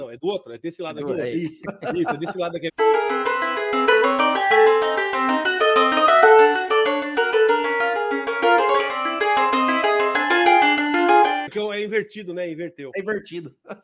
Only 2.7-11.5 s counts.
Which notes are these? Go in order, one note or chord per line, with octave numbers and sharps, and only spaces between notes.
E4 A4
G#4 A#4
C4 B4
C4 B4
E4
G#4
C4
A3 B4
C4 C#5
D#4 D5
G4 G#5
A3 G#5
C4
D#4
G4
C4
D#4
F#4
A4 D#5
C4 D#5
D#4
D#5
F#4 E5
A4 F#5
D4
F#4
A4 D5
D4 C#5
D4
F#4 A#4
A4 B4
D4 A#4
C#4
F4
G#4
C#4
C#4 A#4
F4 A#4
G#4 C5
C#5
C#4
D5
C4
E4
G#4
C4
C4 D#5
E4
G#4
C4
D4 G#5
F4 G#5
G#4 G5
D4
D4
F4
G#4 G#5
D4 G5